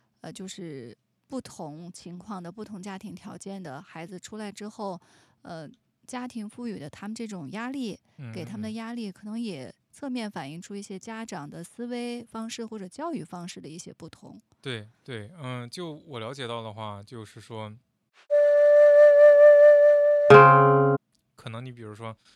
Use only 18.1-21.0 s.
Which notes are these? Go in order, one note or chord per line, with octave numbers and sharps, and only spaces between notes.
D5
C#3 C4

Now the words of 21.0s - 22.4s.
可能你比如说